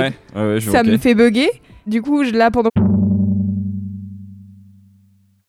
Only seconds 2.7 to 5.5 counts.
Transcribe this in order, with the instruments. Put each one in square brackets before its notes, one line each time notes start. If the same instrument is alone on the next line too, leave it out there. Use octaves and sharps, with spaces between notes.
[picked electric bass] G2 F#3 G3 A3